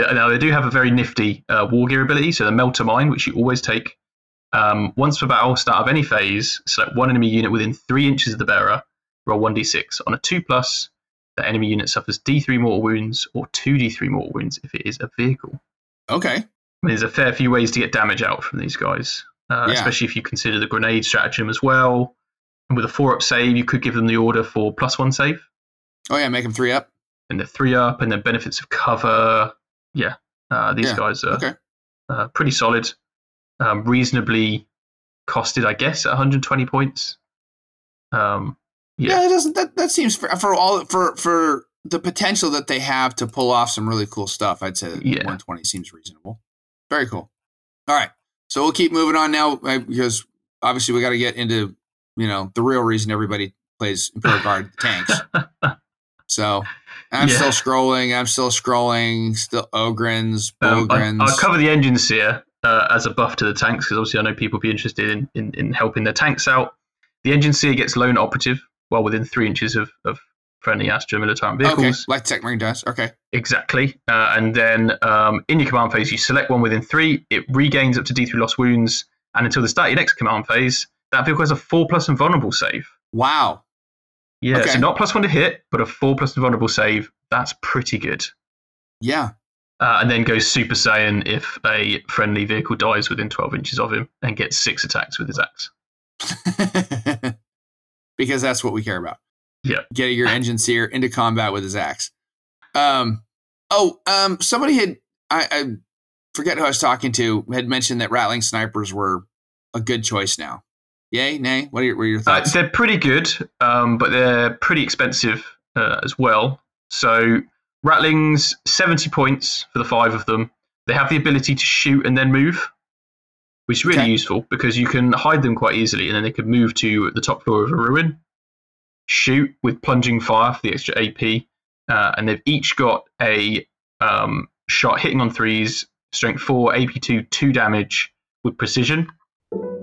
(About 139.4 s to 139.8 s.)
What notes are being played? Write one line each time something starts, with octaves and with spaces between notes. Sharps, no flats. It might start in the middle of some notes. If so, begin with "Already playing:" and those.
G2 F#3 A3 A4
B4